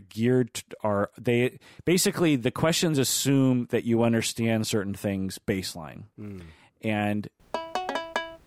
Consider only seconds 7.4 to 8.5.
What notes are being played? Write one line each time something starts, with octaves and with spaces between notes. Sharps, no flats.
E4
F#4
C#4
E4
E4